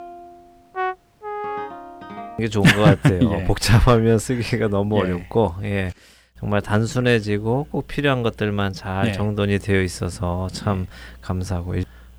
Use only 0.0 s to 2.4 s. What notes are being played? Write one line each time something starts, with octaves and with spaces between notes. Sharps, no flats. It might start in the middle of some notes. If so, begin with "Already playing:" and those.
Already playing: C4 F4
F#4
G#4
C#4
D#4
F4
D#4
G#3
A#3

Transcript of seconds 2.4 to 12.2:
게 좋은 것 같아요. 예. 복잡하면 쓰기가 너무 예. 어렵고, 예. 정말 단순해지고 꼭 필요한 것들만 잘 예. 정돈이 되어 있어서 참 감사하고 일-